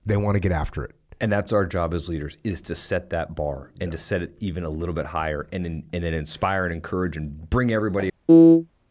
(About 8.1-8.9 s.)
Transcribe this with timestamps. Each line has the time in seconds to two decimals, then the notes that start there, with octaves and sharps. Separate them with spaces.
8.29 E3